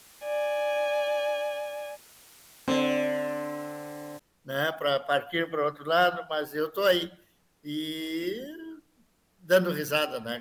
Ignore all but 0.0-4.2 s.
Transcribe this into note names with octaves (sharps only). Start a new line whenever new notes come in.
D5 G#5
D3 C4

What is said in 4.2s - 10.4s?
né? Para partir para outro lado, mas eu estou aí. E dando risada, né?